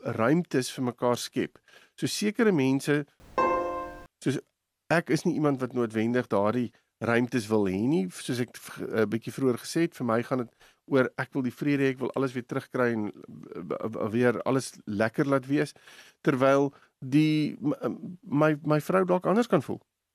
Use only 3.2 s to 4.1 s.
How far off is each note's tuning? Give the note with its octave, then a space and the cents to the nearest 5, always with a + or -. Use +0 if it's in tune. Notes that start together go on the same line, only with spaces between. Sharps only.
D4 +45 F4 +0 C5 +0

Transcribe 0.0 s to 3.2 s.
ruimtes vir mekaar skep. So sekere mense